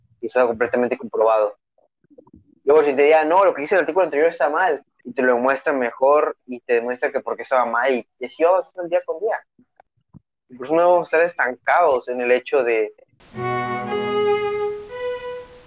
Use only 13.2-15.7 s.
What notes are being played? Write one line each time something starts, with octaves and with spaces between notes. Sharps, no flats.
B2 G#3 F#4
G#4
B4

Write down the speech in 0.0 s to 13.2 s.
y está completamente comprobado. Luego si te diga, no, lo que dice el artículo anterior está mal, y te lo muestra mejor y te demuestra que porque estaba mal y, vamos a día con día. por eso no a estar estancados en el hecho de,